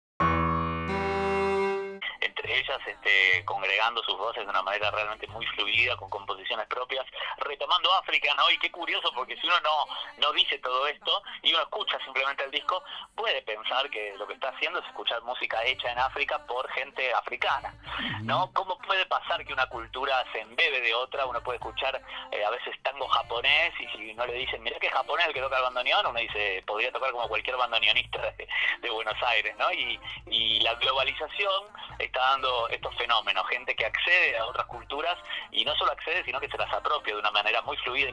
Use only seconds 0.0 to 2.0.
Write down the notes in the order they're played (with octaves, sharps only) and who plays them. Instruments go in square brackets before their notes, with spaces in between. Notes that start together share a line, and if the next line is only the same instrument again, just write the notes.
[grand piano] E2 C#6
[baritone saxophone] G3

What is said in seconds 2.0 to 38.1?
entre ellas este, congregando sus voces de una manera realmente muy fluida, con composiciones propias, retomando África, ¿no? Y qué curioso, porque si uno no, no dice todo esto y uno escucha simplemente el disco, puede pensar que lo que está haciendo es escuchar música hecha en África por gente africana, ¿no? ¿Cómo puede pasar que una cultura se embebe de otra? Uno puede escuchar eh, a veces tango japonés y si no le dicen, mira que es japonés el que toca el bandoneón, uno dice, podría tocar como cualquier bandoneonista de, de Buenos Aires, ¿no? Y, y la globalización está dando estos fenómenos, gente que accede a otras culturas y no solo accede, sino que se las apropia de una manera muy fluida y